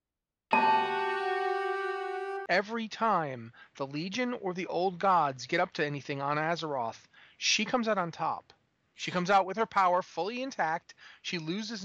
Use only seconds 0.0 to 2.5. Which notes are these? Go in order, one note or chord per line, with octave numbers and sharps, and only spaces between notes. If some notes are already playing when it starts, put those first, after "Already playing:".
F#4 G4 A5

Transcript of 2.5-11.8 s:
every time the Legion or the Old Gods get up to anything on Azeroth, she comes out on top. She comes out with her power fully intact. She loses